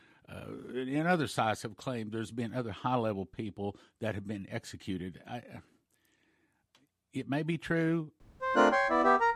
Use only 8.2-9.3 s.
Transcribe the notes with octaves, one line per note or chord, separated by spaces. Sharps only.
C5
A3 C4 D4 F4 A#4 F#6
C#5 G5 C6
B3 E4 D5 E5
B3 G4 E5
A#4 A#5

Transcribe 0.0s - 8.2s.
uh, and other sites have claimed there's been other high level people that have been executed. I, it may be true.